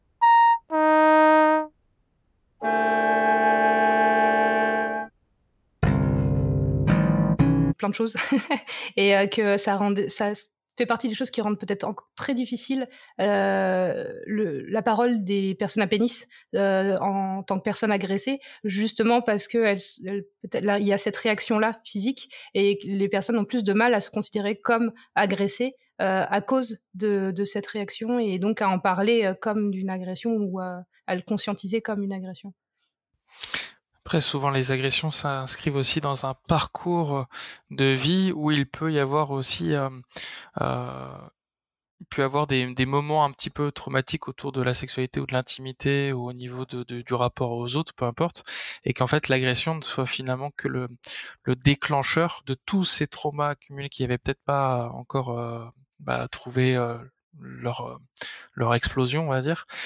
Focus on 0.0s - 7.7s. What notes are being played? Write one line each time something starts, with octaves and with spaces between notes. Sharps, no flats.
A#5
D#4
C2 A#2 D3 A3 G5 G#5
G1 C2
A1 D#3 F3 G3
B1 D#3 E3 C#4